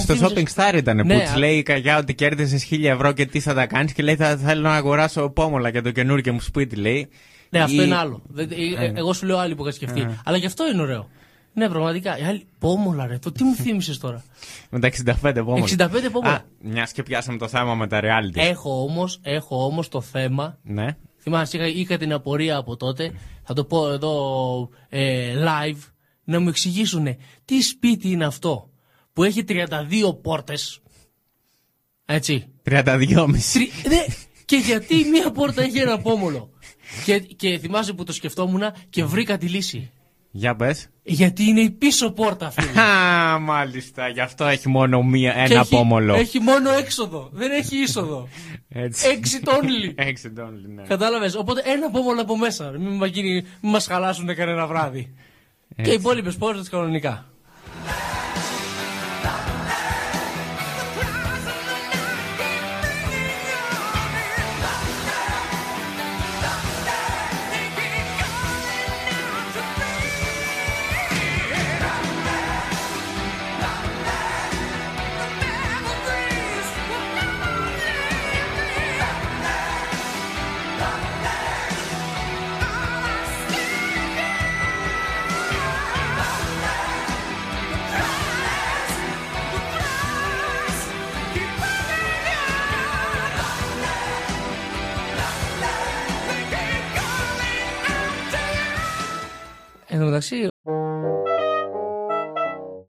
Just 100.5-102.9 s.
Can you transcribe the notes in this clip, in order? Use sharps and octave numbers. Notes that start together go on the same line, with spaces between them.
D#3
G2
E5
G2 D#5
G#3
D#3 E5
E5
F#2